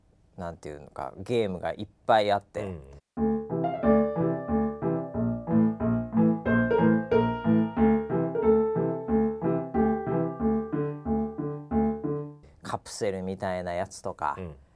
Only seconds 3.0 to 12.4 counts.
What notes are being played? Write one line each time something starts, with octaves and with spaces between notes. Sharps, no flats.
D2
C3 E3
F5
E5
D2 D5
C3 E3
D2
C3 E3
A#1
A2 E3
A#1
A2 E3
A#1 C5
A#4
A2 E3 C5
A#1 A#4
A2 E3
D2
C3 E3
A#4
D2 A4
C3 E3
D2
C3 E3
D2 G4
C3 E3
D2
D3
D2
D3
D2
D3